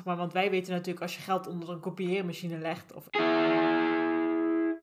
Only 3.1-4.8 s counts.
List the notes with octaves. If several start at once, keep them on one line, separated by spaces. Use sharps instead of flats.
E4 G#4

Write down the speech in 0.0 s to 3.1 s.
maar, want wij weten natuurlijk, als je geld onder een kopieermachine legt of